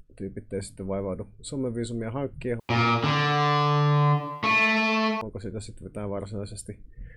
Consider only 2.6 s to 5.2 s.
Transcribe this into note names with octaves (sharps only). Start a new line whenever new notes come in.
A#2
D3
A3